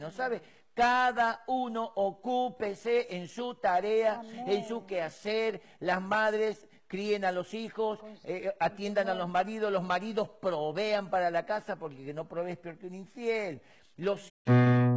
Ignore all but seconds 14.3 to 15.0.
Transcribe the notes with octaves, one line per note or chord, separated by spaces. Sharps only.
B2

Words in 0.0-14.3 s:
no sabe. Cada uno ocúpese en su tarea, en su quehacer. Las madres críen a los hijos, eh, atiendan a los maridos, los maridos provean para la casa, porque que no provees peor que un infiel los